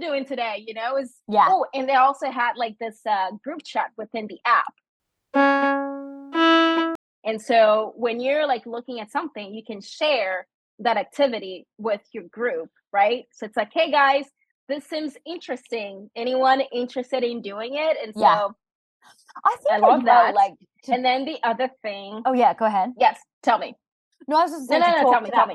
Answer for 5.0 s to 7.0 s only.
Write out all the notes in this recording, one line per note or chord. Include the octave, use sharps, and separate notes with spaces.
C#4
E4